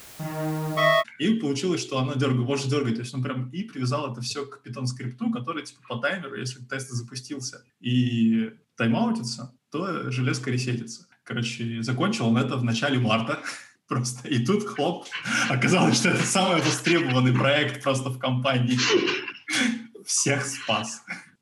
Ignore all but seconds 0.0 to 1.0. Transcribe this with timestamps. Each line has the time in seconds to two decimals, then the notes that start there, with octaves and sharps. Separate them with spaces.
0.19 D#3
0.77 D#5 E5 C#6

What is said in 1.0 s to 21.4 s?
И получилось, что она дергает, может дергать. То есть он прям и привязал это все к Python скрипту, который типа по таймеру, если тест запустился и тайм-аутится, то железка ресетится. Короче, закончил он это в начале марта. Просто. И тут, хлоп, оказалось, что это самый востребованный проект просто в компании. Всех спас.